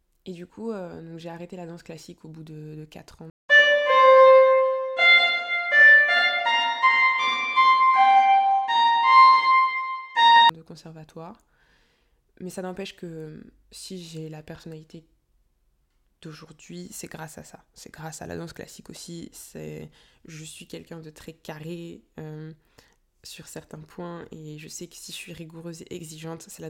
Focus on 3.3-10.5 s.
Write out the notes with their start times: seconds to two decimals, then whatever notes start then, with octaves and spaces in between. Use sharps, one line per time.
3.49 D5
3.87 C5
4.97 F5
5.71 D5
6.08 F5
6.45 A#5
6.82 C6
7.19 D6
7.56 C6
7.94 G5
8.68 A#5
9.04 C6
10.16 A#5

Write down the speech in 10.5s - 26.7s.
de conservatoire. Mais ça n'empêche que si j'ai la personnalité d'aujourd'hui, c'est grâce à ça. C'est grâce à la danse classique aussi. C'est, je suis quelqu'un de très carré sur certains points et je sais que si je suis rigoureuse et exigeante, c'est la